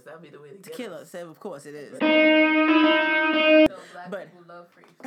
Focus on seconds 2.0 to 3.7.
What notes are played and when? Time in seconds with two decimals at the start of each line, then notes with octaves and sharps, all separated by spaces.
2.02 D#4
2.68 E4
2.84 D#4
3.34 D#4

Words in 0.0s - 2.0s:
That'll be the way to, To get kill us. us, of course it is.